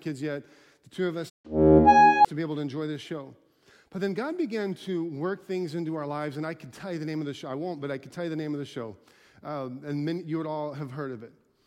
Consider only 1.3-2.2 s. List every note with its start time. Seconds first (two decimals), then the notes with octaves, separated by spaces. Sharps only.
1.47 D#2
1.87 G#5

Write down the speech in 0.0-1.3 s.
kids yet, the two of us